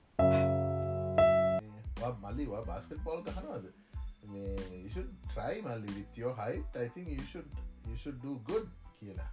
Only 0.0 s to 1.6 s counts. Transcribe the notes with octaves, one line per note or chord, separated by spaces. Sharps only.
F#2 C#3 F#3 C#4 E5
E5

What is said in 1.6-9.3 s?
මල්ලිවා බාස්කට් පෝල් ගහනවද? මේ ට්‍රයි මල්ලි විතයෝ හයිට do good කියලා.